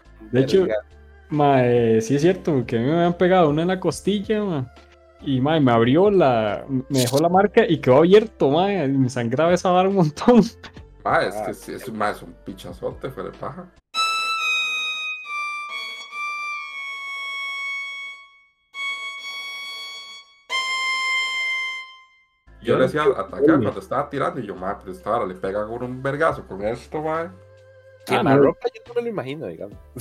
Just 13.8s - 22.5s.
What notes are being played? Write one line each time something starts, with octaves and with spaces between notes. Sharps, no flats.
E6
D#6
D6
C#6
D6
C#6
C#6
C#6
C6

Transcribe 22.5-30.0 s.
Yo le decía qué atacar cuando estaba tirando y yo, ma, pero esta le pegan a uno un vergazo con esto, ma. Quemar Ah, no. ropa yo no me lo imagino, digamos.